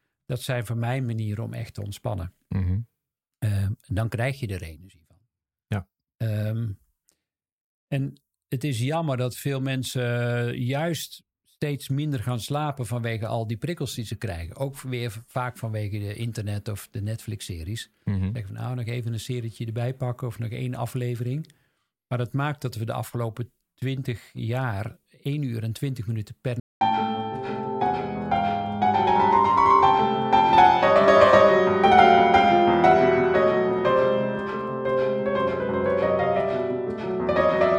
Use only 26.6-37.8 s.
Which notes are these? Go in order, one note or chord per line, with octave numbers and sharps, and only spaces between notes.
A2 G5 A5
A3
A2
C3
A3
C3
E2 F#5 G#5
G#3
E2
G#2 F5 G5
G#3
G#2
G2 F#5 G#5
G5 A5
F#3
G#5 A#5
G2 A5 B5
G2 A#5 C6
A#5 C6
G3
B5 C#6
G2 B5 C6 C#6
C3 G5 A5
A3
C3
F2 G5 A5
F3 A5
F#5 G#5
F2
G2 C#5 D#5
G3 D5 E5
C#5 D#5
G2 C5 D5
G2 C#5 D#5
F#3
G2
A3 G5
F#5
F#3 F5 G5
F2
G#3 F5 G5
F3
E2
G3 E5 F#5
B2
B2
A3 C#5 D#5
F#3
F2
C3 C5 D5
G#3
C3
C3
A3
C3
C3 C5
G#3
C3
C#5
F#2 C5
C5
G#3
B4
F#2 C5
C5
C3 B4 C#5
F#3 C#5 D#5
C3 D#5 F5
G3 D5 E5
B2
B2
A3
F#3
E2
D5
F2 C#5 D#5
F#3
D5 E5